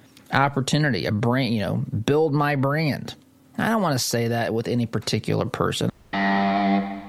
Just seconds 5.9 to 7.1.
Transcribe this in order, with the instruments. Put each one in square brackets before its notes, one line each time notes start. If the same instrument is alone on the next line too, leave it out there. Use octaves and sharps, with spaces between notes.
[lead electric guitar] G2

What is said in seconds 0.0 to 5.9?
opportunity, a brand, you know, build my brand. I don't want to say that with any particular person.